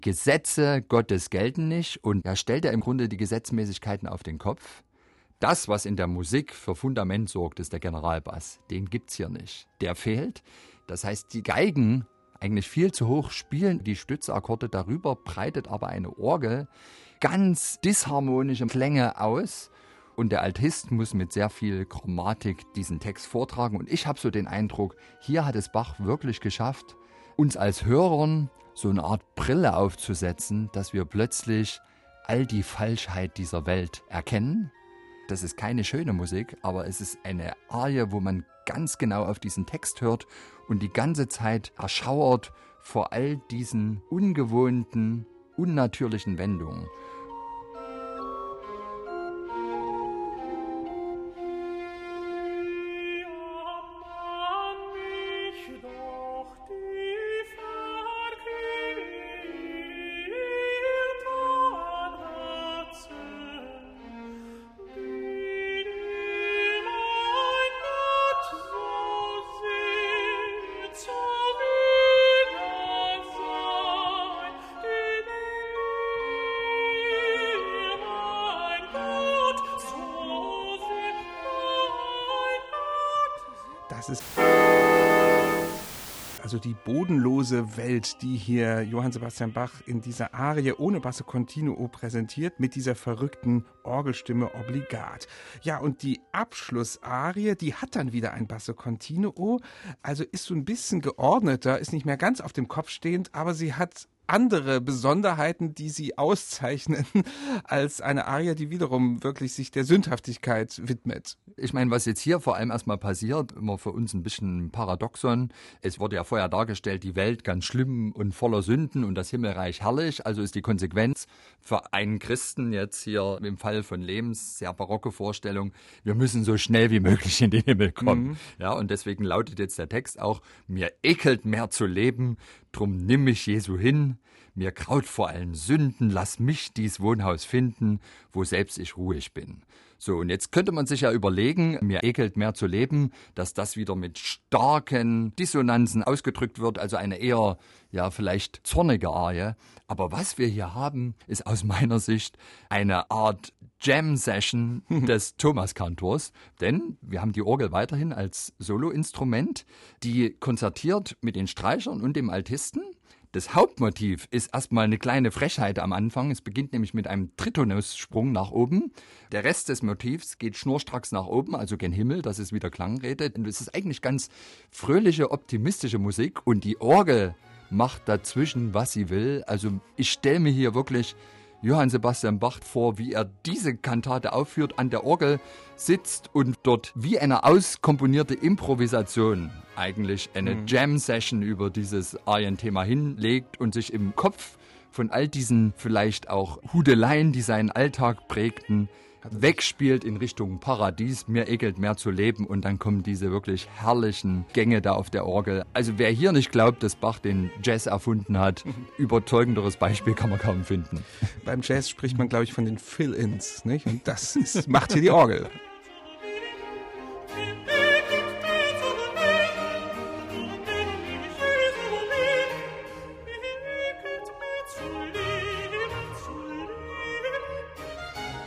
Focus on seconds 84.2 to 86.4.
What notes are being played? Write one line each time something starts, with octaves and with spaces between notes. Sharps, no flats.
G2 E3 G#3 B3 A4 D#5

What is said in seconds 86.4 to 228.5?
ist also die bodenlose Welt, die hier Johann Sebastian Bach in dieser Arie ohne Basso Continuo präsentiert, mit dieser verrückten Orgelstimme obligat. Ja, und die Abschlussarie, die hat dann wieder ein Basso Continuo, also ist so ein bisschen geordneter, ist nicht mehr ganz auf dem Kopf stehend, aber sie hat andere Besonderheiten, die sie auszeichnen, als eine Arie, die wiederum wirklich sich der Sündhaftigkeit widmet. Ich meine, was jetzt hier vor allem erstmal passiert, immer für uns ein bisschen ein Paradoxon. Es wurde ja vorher dargestellt, die Welt ganz schlimm und voller Sünden und das Himmelreich herrlich. Also ist die Konsequenz für einen Christen jetzt hier im Fall von Lebens, sehr barocke Vorstellung, wir müssen so schnell wie möglich in den Himmel kommen. Mhm. Ja, und deswegen lautet jetzt der Text auch, mir ekelt mehr zu leben, drum nimm mich Jesu hin, mir kraut vor allen Sünden, lass mich dies Wohnhaus finden, wo selbst ich ruhig bin. So, und jetzt könnte man sich ja überlegen, mir ekelt mehr zu leben, dass das wieder mit starken Dissonanzen ausgedrückt wird, also eine eher, ja, vielleicht zornige Arie. Aber was wir hier haben, ist aus meiner Sicht eine Art Jam-Session des Thomas-Kantors, denn wir haben die Orgel weiterhin als Soloinstrument, die konzertiert mit den Streichern und dem Altisten das Hauptmotiv ist erstmal eine kleine Frechheit am Anfang. Es beginnt nämlich mit einem Tritonussprung nach oben. Der Rest des Motivs geht schnurstracks nach oben, also gen Himmel, das ist wieder Klangrede. Und es ist eigentlich ganz fröhliche, optimistische Musik und die Orgel macht dazwischen, was sie will. Also ich stelle mir hier wirklich Johann Sebastian Bach vor, wie er diese Kantate aufführt, an der Orgel sitzt und dort wie eine auskomponierte Improvisation eigentlich eine mhm. Jam-Session über dieses Arien-Thema hinlegt und sich im Kopf von all diesen vielleicht auch Hudeleien, die seinen Alltag prägten, wegspielt in Richtung Paradies, mir ekelt mehr zu leben und dann kommen diese wirklich herrlichen Gänge da auf der Orgel. Also wer hier nicht glaubt, dass Bach den Jazz erfunden hat, überzeugenderes Beispiel kann man kaum finden. Beim Jazz spricht man, glaube ich, von den Fill-Ins, nicht? Und das ist, macht hier die Orgel.